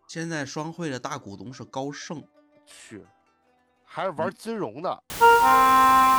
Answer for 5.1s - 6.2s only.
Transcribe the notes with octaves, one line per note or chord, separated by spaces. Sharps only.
A#4
C4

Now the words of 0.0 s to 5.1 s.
现在双汇的大股东是高盛，去，还是玩金融的？